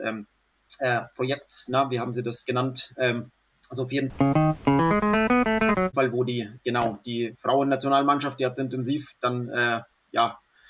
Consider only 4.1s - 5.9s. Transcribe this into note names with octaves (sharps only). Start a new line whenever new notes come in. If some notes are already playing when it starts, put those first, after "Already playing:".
C#3
D#3
C#3
E3
G#3
G#3
A3
B3
A3
A3
G#3
F#3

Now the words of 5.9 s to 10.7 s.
Fall, wo die, genau, die Frauennationalmannschaft jetzt intensiv dann äh, ja,